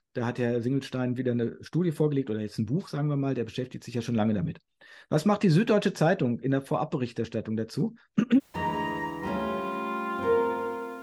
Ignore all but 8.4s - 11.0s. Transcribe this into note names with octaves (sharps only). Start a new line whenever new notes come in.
D2 E3 G#3 A#5
G3 A3 C#4 F4
C4 A#4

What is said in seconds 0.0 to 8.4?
da hat Herr Singelstein wieder eine Studie vorgelegt oder jetzt ein Buch, sagen wir mal, der beschäftigt sich ja schon lange damit. Was macht die Süddeutsche Zeitung in der Vorabberichterstattung dazu?